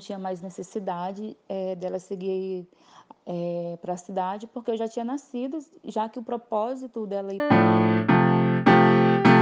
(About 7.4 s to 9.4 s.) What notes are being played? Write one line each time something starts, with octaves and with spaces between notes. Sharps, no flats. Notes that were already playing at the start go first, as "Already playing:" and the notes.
Already playing: D4
A2 F3 A3
C3 F3 A3
C3 F3 A3 G4
C3 F3 A3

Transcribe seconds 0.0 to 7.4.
tinha mais necessidade é, dela seguir é, para a cidade, porque eu já tinha nascido, já que o propósito dela ir